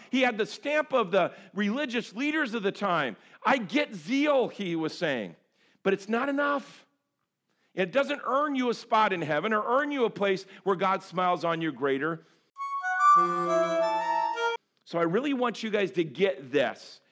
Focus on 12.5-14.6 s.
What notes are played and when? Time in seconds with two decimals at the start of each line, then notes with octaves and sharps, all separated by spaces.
12.59 C#6
12.83 F#5
12.99 D6
13.16 F3
13.47 E4
13.64 E4
13.81 A5
13.99 A#5
14.35 A#4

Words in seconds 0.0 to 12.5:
He had the stamp of the religious leaders of the time. I get zeal, he was saying, but it's not enough. It doesn't earn you a spot in heaven or earn you a place where God smiles on you greater.